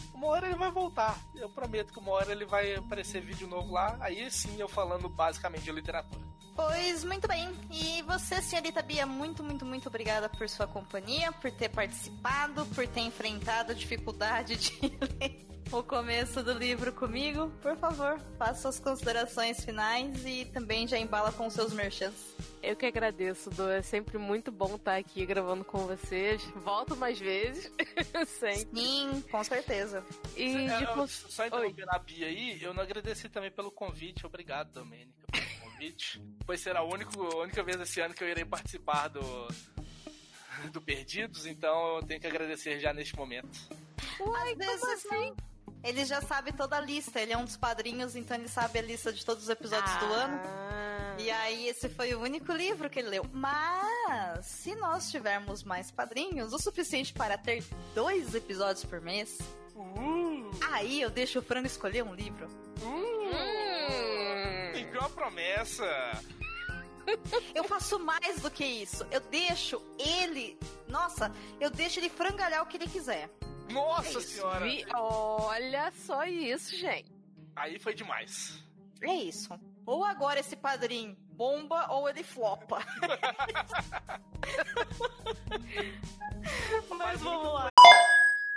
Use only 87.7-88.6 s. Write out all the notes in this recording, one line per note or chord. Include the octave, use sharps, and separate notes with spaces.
B5
F5
G#6